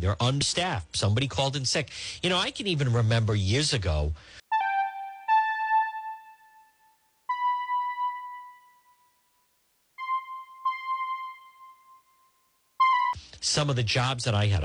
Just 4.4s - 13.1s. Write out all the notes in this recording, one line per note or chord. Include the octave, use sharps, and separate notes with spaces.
A5
G5
A5
B5
C6
C6
C6
B5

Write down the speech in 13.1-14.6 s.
some of the jobs that I had.